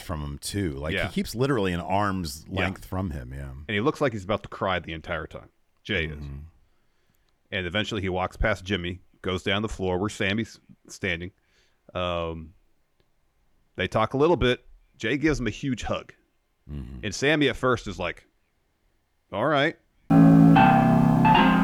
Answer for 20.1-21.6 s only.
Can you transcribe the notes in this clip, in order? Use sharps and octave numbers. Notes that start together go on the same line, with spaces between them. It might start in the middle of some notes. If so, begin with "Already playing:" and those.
Already playing: G#2 E3 A3 C#4 G5
C3 E3 G3 A#3 G5 A5
A5
A2 F3 G#3 C4 G#5 A#5